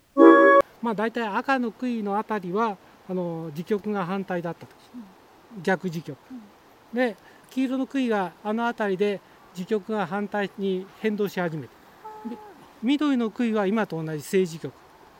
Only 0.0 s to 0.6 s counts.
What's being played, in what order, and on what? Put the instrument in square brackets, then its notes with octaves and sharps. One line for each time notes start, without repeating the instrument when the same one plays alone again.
[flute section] C#4 E4 G4 A#4 C#5 C#6